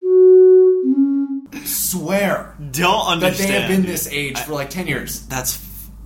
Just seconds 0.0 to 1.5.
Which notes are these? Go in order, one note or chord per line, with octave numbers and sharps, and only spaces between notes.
F#4
C4
C#4